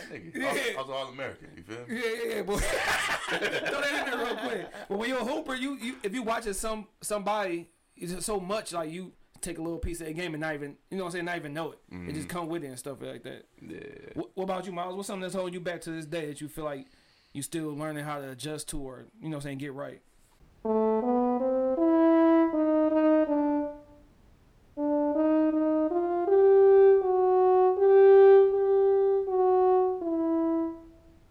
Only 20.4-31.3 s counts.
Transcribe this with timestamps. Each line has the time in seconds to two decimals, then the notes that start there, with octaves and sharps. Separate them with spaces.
20.65 A3
21.02 B3
21.40 C4
21.78 E4
22.53 D#4
22.91 D#4
23.28 D4
24.78 D4
25.15 D#4
25.53 D#4
25.91 F4
26.28 G4
27.02 F#4
27.78 G4
28.53 G4
29.28 F#4
30.02 E4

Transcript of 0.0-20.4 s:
I, was, I was all American. You feel me? Yeah, yeah, yeah, boy. Throw that in there real quick. But when you're a hooper, you, you if you watching some somebody, it's so much like you take a little piece of the game and not even you know what I'm saying, not even know it. It Mm-hmm. just come with it and stuff like that. Yeah. What, what about you, Myles? What's something that's holding you back to this day that you feel like you still learning how to adjust to or you know what I'm saying, get right?